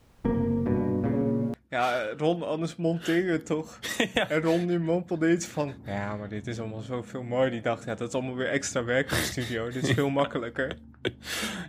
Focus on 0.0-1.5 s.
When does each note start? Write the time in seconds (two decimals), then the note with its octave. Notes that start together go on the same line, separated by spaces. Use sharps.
0.25 F#1 C3 A#3
0.66 G2 B2
1.04 A#2 C#3